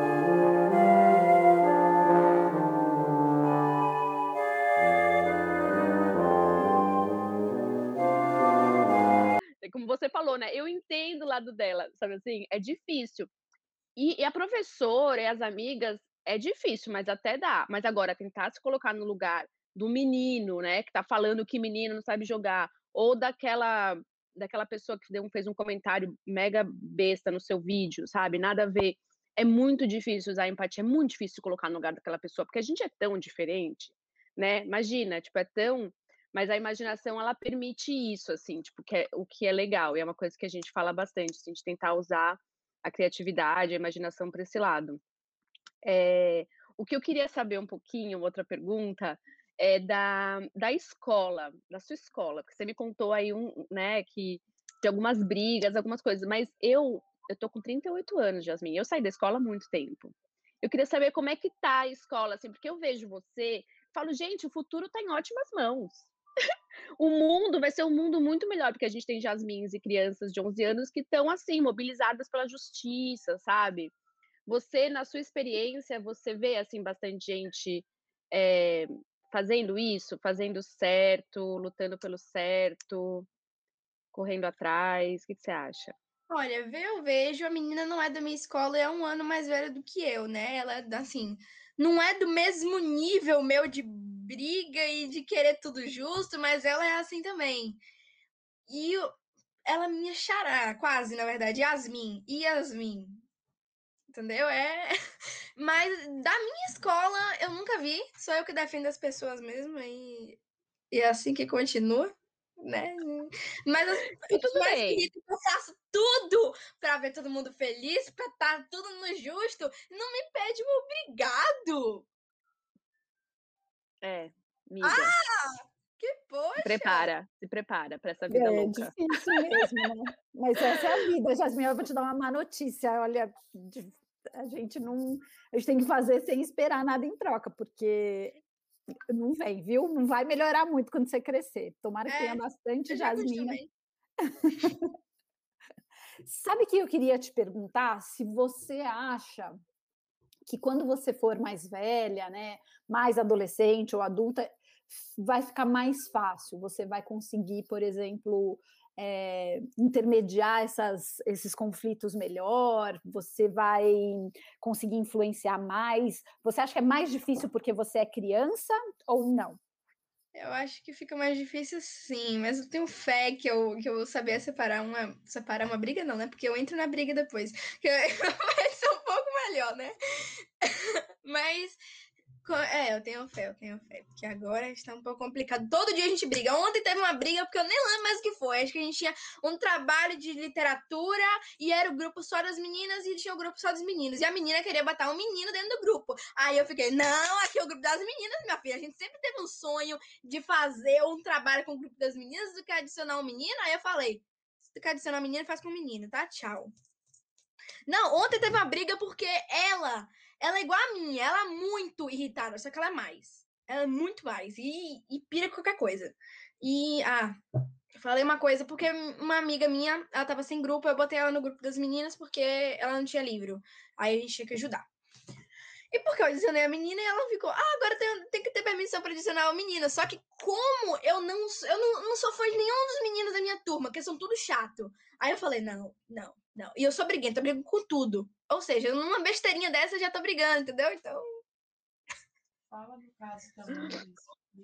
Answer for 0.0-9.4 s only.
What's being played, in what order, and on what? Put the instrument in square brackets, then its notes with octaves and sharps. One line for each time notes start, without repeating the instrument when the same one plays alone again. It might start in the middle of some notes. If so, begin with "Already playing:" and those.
Already playing: [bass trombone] D3 [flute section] F4 G#4 D5 G#5
[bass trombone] F3
[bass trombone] G3 [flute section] F4 B4 F5
[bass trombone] F3
[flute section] D4 G#4 D5
[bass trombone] F3
[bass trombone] D#3 [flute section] D4 G4 C5
[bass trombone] D3
[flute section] G4 D5 G#5 B5
G#4 D5 F5
[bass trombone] F2
[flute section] D#4 B4 D5
[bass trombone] G2
[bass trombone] F2 [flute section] G#4 D5 G5 C6
[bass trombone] G2
[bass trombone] G#2 [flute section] D#4 G#4 D5
[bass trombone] B2
[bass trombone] C3 [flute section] D4 F4 C5 F5
[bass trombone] B2
[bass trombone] G#2 [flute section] B4 F5 G#5